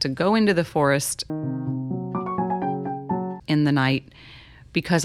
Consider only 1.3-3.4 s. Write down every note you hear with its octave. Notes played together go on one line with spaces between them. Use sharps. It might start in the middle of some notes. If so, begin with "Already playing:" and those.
Already playing: D#3
C3
C3
F#3
F#3 D6
C#6
F#3 G#5
G#5
C#3 G5
C#3 G5
F#3 A5